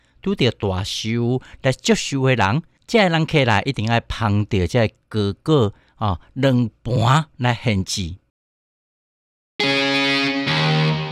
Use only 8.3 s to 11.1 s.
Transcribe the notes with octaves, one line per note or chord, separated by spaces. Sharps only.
C#4 G#4
D#2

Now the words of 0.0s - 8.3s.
拄着大寿来祝寿的人，这人客来一定要捧着这哥哥哦两盘来献祭。